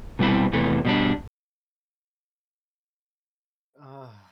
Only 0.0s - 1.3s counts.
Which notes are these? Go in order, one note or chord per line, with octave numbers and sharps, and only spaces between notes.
B2 G3 C4 E4
E2 C3 E3 A3
B2 G3 D4